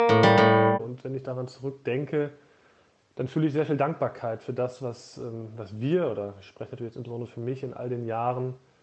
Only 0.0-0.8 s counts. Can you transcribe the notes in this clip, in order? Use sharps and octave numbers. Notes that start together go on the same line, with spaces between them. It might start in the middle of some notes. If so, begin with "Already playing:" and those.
Already playing: A#3
A2
G3
A2